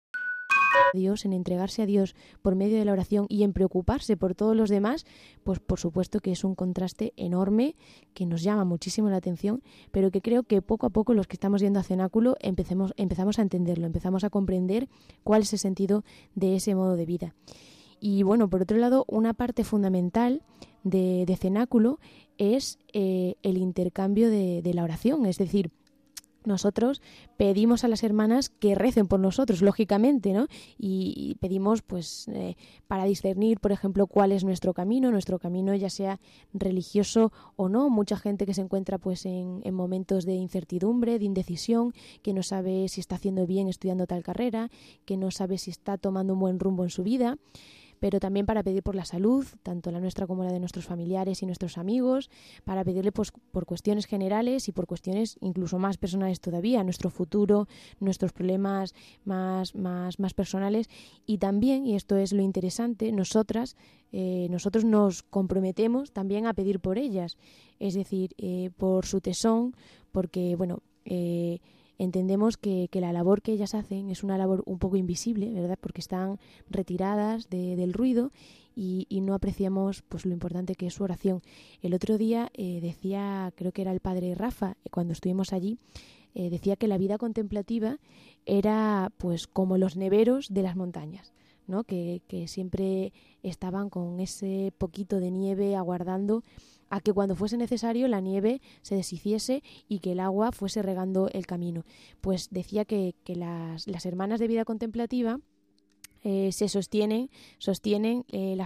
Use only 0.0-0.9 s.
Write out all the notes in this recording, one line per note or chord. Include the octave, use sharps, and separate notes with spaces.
F#6
C#6 D#6 G6 D#7
C#5 B5 F#6 A#6